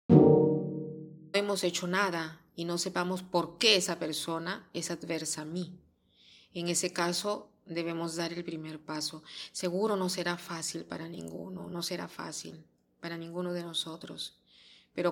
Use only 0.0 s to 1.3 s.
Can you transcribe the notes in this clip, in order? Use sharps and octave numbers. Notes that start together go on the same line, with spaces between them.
D3 D#3 F#3 A#3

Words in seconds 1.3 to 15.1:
hemos hecho nada y no sepamos por qué esa persona es adversa a mí. En ese caso debemos dar el primer paso. Seguro no será fácil para ninguno, no será fácil para ninguno de nosotros, pero